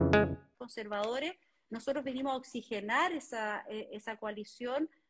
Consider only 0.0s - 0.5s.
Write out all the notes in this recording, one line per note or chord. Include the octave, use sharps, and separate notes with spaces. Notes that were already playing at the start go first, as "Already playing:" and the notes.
Already playing: F2 C#3 E3
G#3